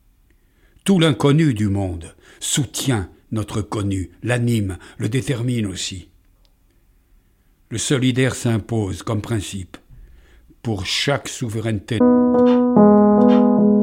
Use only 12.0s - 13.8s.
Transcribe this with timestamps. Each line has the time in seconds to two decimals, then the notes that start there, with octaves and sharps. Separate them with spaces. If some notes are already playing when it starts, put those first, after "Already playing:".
Already playing: B3 D#4
12.34 B3
12.76 G#3
13.18 B3
13.58 G#3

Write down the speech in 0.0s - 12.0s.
Tout l'inconnu du monde soutient notre connu, l'anime, le détermine aussi. Le solidaire s'impose comme principe pour chaque souveraineté